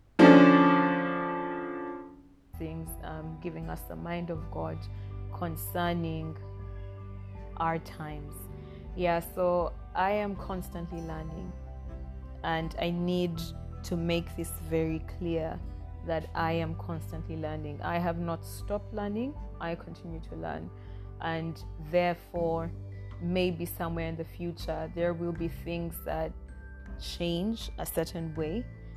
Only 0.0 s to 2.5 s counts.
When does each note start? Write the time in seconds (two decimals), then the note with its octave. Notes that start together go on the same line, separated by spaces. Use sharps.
0.19 D3 F3 C#4 D4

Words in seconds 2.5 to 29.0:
things, um, giving us the mind of God concerning our times. Yeah, so I am constantly learning, and I need to make this very clear that I am constantly learning. I have not stopped learning, I continue to learn. And therefore, maybe somewhere in the future, there will be things that change a certain way.